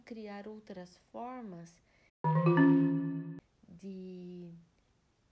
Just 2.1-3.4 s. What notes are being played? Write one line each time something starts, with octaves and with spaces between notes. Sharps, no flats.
D#3
E3
F4
C#4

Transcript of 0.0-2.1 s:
criar outras formas